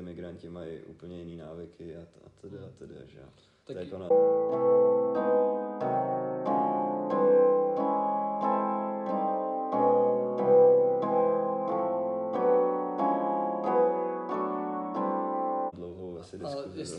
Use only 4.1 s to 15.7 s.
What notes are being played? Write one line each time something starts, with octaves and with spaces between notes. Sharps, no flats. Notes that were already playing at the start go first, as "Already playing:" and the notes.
Already playing: A2 E3 G3
C3 E3 A3
G#3 B3 D#4
C3 D#3 F#3
D3 F3 G#3 C#4
E3 G3 C4
G#3 C#4 E4
G#3 C4 E4 A4
G3 C4 D#4
B2 G#3 C#4 F#4
C3 E3 G3 B3
E3 G#3 C4
A2 F3 A3
F#3 B3 D4 G4
F3 G#3 C#4 E4
F#3 B3 E4 G#4
F#3 A3 D4 F#4
G3 C4 E4 A4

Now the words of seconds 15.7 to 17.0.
dlouhou asi diskuzi. Ale jestli